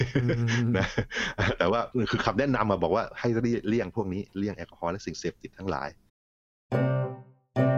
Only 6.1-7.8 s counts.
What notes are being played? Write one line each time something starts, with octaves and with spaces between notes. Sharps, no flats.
C3 G3 C4
C3 G3 C4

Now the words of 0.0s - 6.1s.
อืมนะแต่ว่าคือคำแนะนำมาบอกว่าให้เลี่ยงพวกนี้เลี่ยงแอลกอฮอล์และสิ่งเสพติดทั้งหลาย